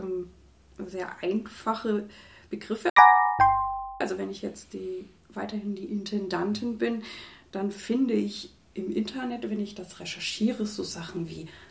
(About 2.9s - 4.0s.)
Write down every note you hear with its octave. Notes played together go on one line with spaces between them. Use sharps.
F#5 G#5 A#5 B5 D6 A#6
G1 G5 C6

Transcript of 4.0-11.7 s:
Also wenn ich jetzt die, weiterhin die Intendantin bin, dann finde ich im Internet, wenn ich das recherchiere, so Sachen wie